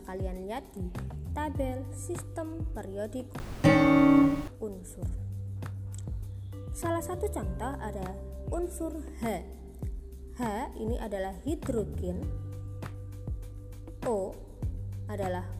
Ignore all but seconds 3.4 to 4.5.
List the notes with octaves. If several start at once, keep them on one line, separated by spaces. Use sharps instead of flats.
D#3 C#4 D4